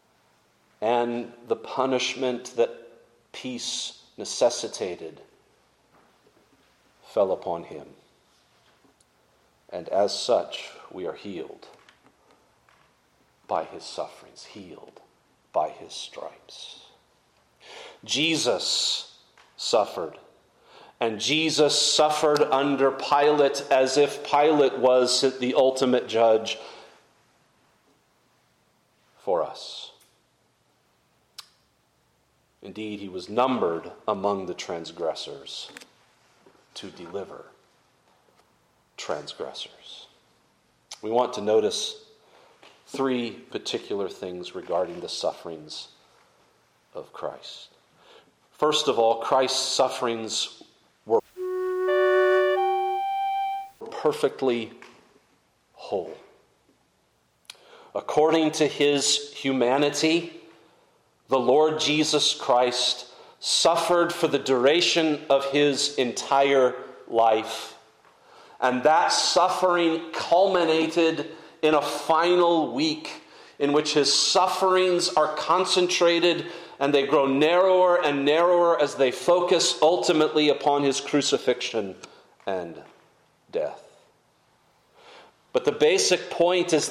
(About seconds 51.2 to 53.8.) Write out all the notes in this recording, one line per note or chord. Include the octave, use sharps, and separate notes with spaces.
F#4
D5
G5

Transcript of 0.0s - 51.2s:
And the punishment that peace necessitated fell upon him. And as such, we are healed by his sufferings, healed by his stripes. Jesus suffered and Jesus suffered under Pilate as if Pilate was the ultimate judge for us. Indeed, he was numbered among the transgressors to deliver transgressors. We want to notice three particular things regarding the sufferings of Christ. First of all, Christ's sufferings were